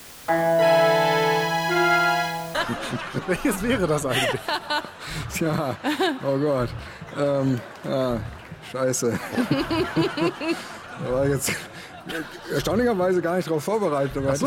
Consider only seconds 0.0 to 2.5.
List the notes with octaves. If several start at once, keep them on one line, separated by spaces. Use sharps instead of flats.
E3
D3 A4 G#5 B5
F4 F5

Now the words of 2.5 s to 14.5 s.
welches wäre das eigentlich? Tja, oh Gott. Ähm, ja, scheiße. war jetzt erstaunlicherweise gar nicht darauf vorbereitet, aber Ach hätte so.